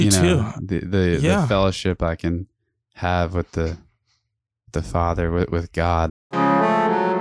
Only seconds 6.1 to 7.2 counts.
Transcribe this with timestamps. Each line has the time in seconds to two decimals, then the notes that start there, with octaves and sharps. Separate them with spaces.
6.33 C#3 F3 G#3
6.60 A3
6.86 F#3